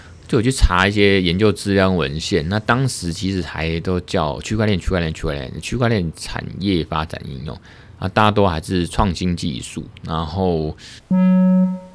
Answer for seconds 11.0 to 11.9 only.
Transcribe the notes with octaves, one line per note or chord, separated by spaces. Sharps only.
F#3